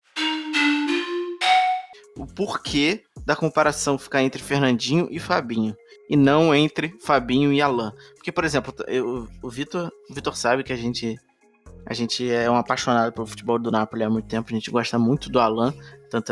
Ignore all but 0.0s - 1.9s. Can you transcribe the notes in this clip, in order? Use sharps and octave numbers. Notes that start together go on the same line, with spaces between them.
D#4
D4
F4
F#5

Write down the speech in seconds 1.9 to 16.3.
O porquê da comparação ficar entre Fernandinho e Fabinho e não entre Fabinho e Alan. Porque, por exemplo, eu, o Vitor, o Vitor sabe que a gente a gente é um apaixonado pelo futebol do Napoli há muito tempo, a gente gosta muito do Alan, tanto